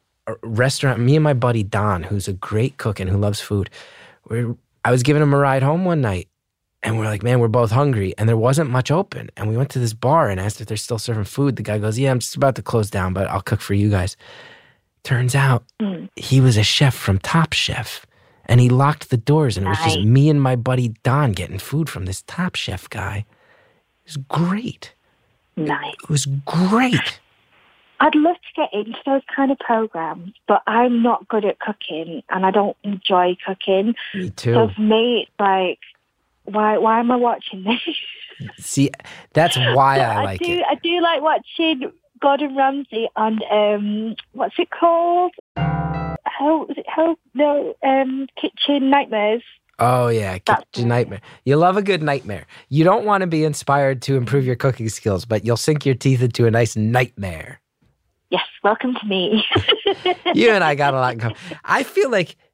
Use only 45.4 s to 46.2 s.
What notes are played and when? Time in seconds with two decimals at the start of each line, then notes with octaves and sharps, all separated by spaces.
45.56 D2 C3 E3 F5
45.94 E5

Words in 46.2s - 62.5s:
How is it how no um Kitchen Nightmares. Oh yeah, kitchen nightmare. You love a good nightmare. You don't want to be inspired to improve your cooking skills, but you'll sink your teeth into a nice nightmare. Yes, welcome to me. You and I got a lot in common. I feel like